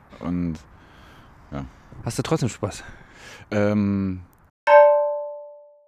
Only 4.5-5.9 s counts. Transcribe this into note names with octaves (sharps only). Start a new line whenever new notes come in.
D5 A5 A#5 C6 G6 C#7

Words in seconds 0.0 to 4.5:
Und ja. Hast du trotzdem Spaß? Ähm,